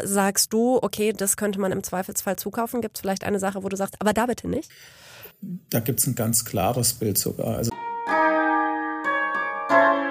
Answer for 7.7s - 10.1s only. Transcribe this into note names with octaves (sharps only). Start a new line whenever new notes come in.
A#4
D#4 G4 G#5
C#5
D6
C#4 E4 A4 C5